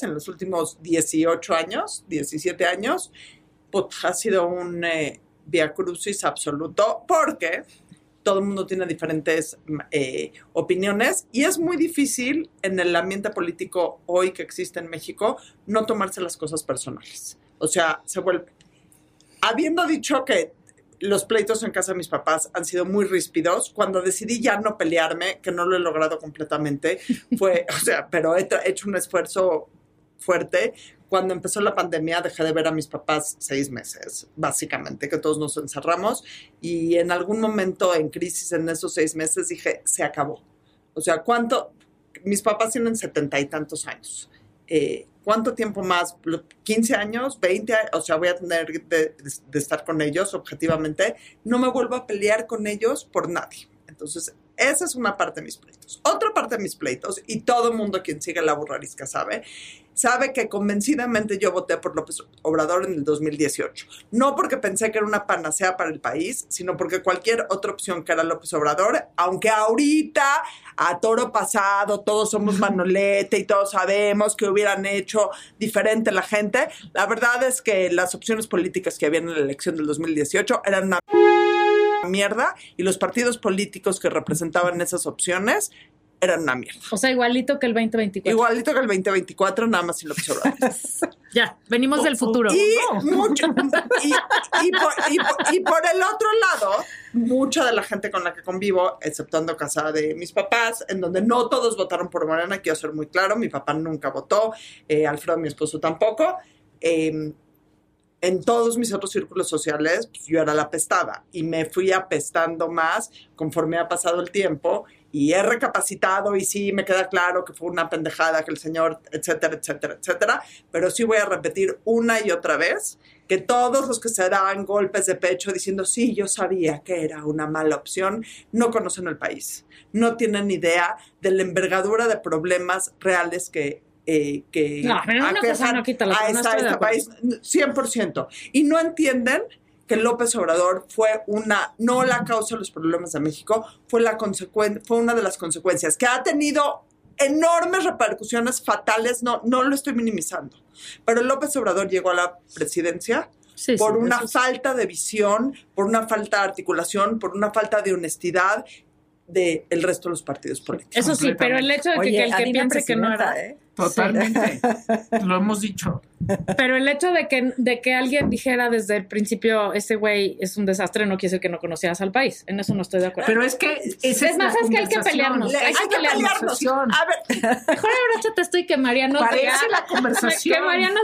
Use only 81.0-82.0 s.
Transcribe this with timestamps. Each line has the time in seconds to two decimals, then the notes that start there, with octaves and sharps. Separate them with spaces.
81.13 F4 G#4